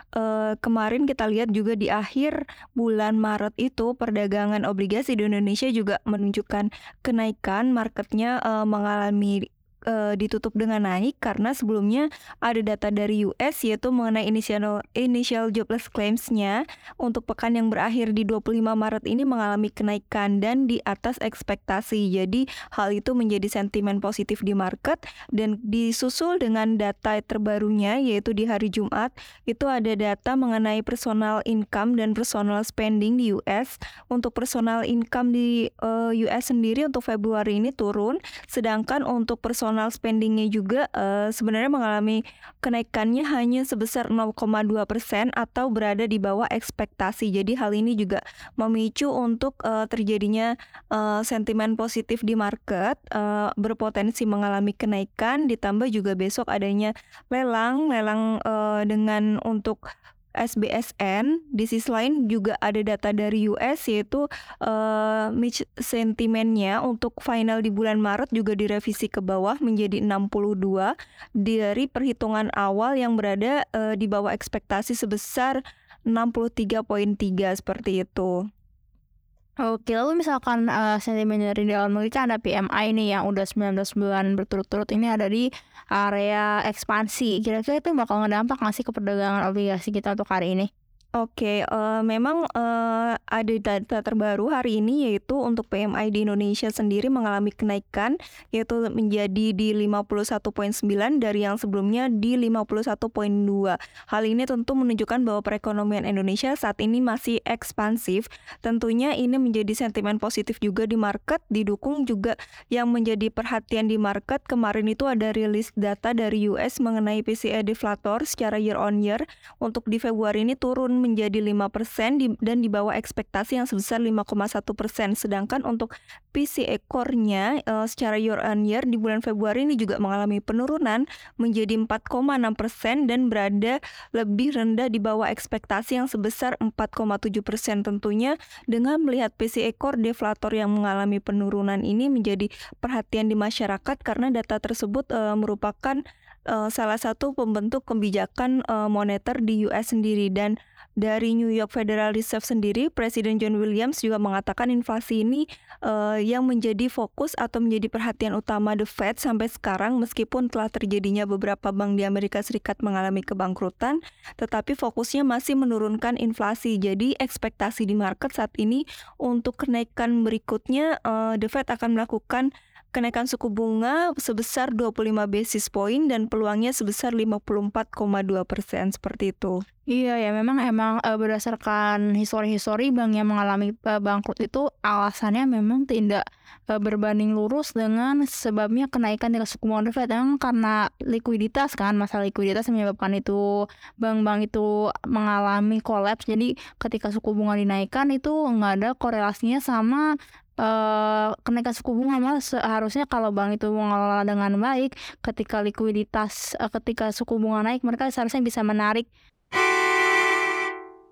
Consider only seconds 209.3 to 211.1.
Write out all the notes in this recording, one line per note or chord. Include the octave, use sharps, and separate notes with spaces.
E4 F#4 G4 A4 C6 D6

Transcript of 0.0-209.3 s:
eh, kemarin kita lihat juga di akhir bulan Maret itu perdagangan obligasi di Indonesia juga menunjukkan kenaikan marketnya eh, mengalami uh, ditutup dengan naik karena sebelumnya ada data dari US yaitu mengenai initial initial jobless claims-nya untuk pekan yang berakhir di 25 Maret ini mengalami kenaikan dan di atas ekspektasi. Jadi hal itu menjadi sentimen positif di market dan disusul dengan data terbarunya yaitu di hari Jumat itu ada data mengenai personal income dan personal spending di US. Untuk personal income di uh, eh, US sendiri untuk Februari ini turun sedangkan untuk personal personal spendingnya juga uh, sebenarnya mengalami kenaikannya hanya sebesar 0,2 persen atau berada di bawah ekspektasi. Jadi hal ini juga memicu untuk uh, terjadinya uh, sentimen positif di market uh, berpotensi mengalami kenaikan. Ditambah juga besok adanya lelang, lelang uh, dengan untuk SBSN. Di sisi lain juga ada data dari US yaitu uh, sentimennya untuk final di bulan Maret juga direvisi ke bawah menjadi 62 dari perhitungan awal yang berada uh, di bawah ekspektasi sebesar 63.3 seperti itu. Oke, lalu misalkan uh, sentimen dari dalam negeri kan ada PMI nih yang udah 19 bulan berturut-turut ini ada di area ekspansi. Kira-kira itu bakal ngedampak nggak sih ke perdagangan obligasi kita untuk hari ini? Oke, uh, memang uh, ada data terbaru hari ini yaitu untuk PMI di Indonesia sendiri mengalami kenaikan yaitu menjadi di 51.9 dari yang sebelumnya di 51.2. Hal ini tentu menunjukkan bahwa perekonomian Indonesia saat ini masih ekspansif. Tentunya ini menjadi sentimen positif juga di market didukung juga yang menjadi perhatian di market kemarin itu ada rilis data dari US mengenai PCE deflator secara year on year untuk di Februari ini turun menjadi 5% dan di bawah ekspektasi yang sebesar 5,1%. Sedangkan untuk PCE core-nya uh, secara year on year di bulan Februari ini juga mengalami penurunan menjadi 4,6% dan berada lebih rendah di bawah ekspektasi yang sebesar 4,7%. Tentunya dengan melihat PCE core deflator yang mengalami penurunan ini menjadi perhatian di masyarakat karena data tersebut uh, merupakan uh, salah satu pembentuk kebijakan uh, moneter di US sendiri dan dari New York Federal Reserve sendiri, Presiden John Williams juga mengatakan inflasi ini uh, yang menjadi fokus atau menjadi perhatian utama The Fed sampai sekarang meskipun telah terjadinya beberapa bank di Amerika Serikat mengalami kebangkrutan, tetapi fokusnya masih menurunkan inflasi. Jadi ekspektasi di market saat ini untuk kenaikan berikutnya uh, The Fed akan melakukan kenaikan suku bunga sebesar 25 basis point dan peluangnya sebesar 54,2 persen seperti itu. Iya ya, memang emang uh, berdasarkan histori-histori bank yang mengalami uh, bangkrut itu alasannya memang tidak uh, berbanding lurus dengan sebabnya kenaikan tingkat suku bunga Fed. Memang karena likuiditas kan, masalah likuiditas menyebabkan itu bank-bank itu mengalami kolaps. Jadi ketika suku bunga dinaikkan itu nggak ada korelasinya sama Uh, kenaikan suku bunga malah seharusnya kalau bank itu mengelola dengan baik ketika likuiditas uh, ketika suku bunga naik mereka seharusnya bisa menarik